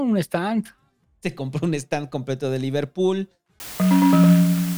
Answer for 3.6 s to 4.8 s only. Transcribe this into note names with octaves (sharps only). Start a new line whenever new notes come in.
F#3
C#4
C#4
F3
F3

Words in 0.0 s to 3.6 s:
Un stand. Se compró un stand completo de Liverpool